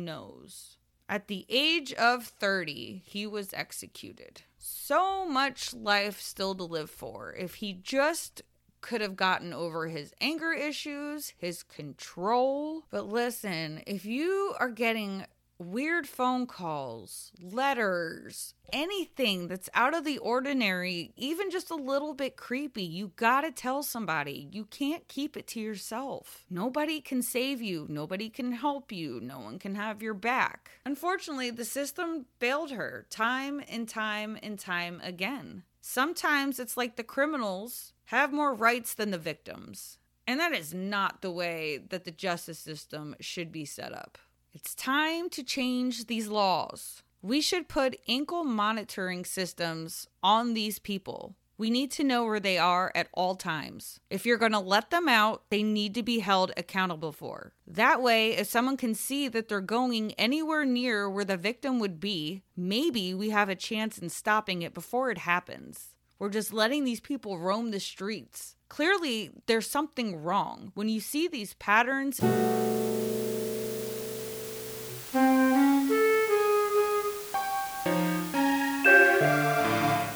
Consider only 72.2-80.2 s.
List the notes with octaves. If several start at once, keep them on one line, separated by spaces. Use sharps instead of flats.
B2 G3 A3 F#4
C4
C#4
A4
G#4
G#4
G5 C#6
F3 D#4 C#5
C#4 G#5 A#5
F4 G4 C#5 G6 E7
D3 E5 F5 D6
A#1 A2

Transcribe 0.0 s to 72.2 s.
knows. At the age of 30, he was executed. So much life still to live for. If he just could have gotten over his anger issues, his control. But listen, if you are getting weird phone calls, letters, anything that's out of the ordinary, even just a little bit creepy, you gotta tell somebody. You can't keep it to yourself. Nobody can save you, nobody can help you, no one can have your back. Unfortunately, the system failed her time and time and time again. Sometimes it's like the criminals have more rights than the victims. And that is not the way that the justice system should be set up. It's time to change these laws. We should put ankle monitoring systems on these people. We need to know where they are at all times. If you're going to let them out, they need to be held accountable for. That way, if someone can see that they're going anywhere near where the victim would be, maybe we have a chance in stopping it before it happens. We're just letting these people roam the streets clearly there's something wrong. When you see these patterns,